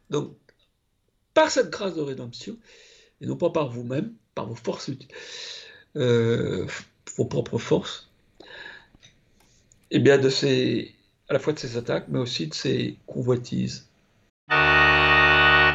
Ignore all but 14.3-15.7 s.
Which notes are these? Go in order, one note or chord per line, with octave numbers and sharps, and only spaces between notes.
D2 F#4 A#4 D#5 A5 F#6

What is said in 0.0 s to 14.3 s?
donc par cette grâce de rédemption et non pas par vous-même, par vos forces, euh, vos propres forces, et bien de ces, à la fois de ces attaques, mais aussi de ces convoitises.